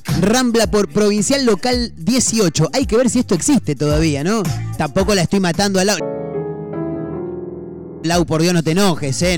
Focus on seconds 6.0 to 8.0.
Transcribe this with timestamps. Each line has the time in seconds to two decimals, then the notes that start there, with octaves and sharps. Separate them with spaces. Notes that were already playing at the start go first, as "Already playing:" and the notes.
Already playing: C#3 E3 G#3 A4 C#5 D#5 F5
6.13 E2
6.33 D#3 G#4
6.53 G#3
6.73 D#2 E4
6.93 E1
7.12 F#3 F4